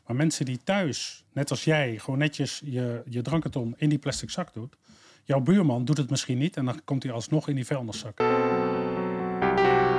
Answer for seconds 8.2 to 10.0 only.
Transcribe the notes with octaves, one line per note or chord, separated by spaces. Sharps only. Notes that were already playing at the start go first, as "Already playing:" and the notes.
Already playing: B2 A4
C4
F#3
F#3
F#3
F#3
C2 G4
G4
C3 F#4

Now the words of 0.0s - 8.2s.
Maar mensen die thuis, net als jij, gewoon netjes je, je drankkarton in die plastic zak doet. Jouw buurman doet het misschien niet en dan komt hij alsnog in die vuilniszak.